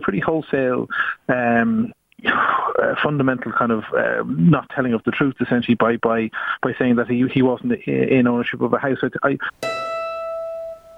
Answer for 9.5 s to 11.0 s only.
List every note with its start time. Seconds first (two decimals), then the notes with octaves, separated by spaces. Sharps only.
9.63 E5